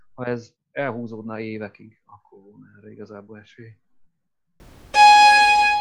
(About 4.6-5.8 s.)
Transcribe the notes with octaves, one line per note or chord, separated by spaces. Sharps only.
G#5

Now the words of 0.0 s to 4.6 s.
Ha ez elhúzódna évekig, akkor volna erre igazából esély.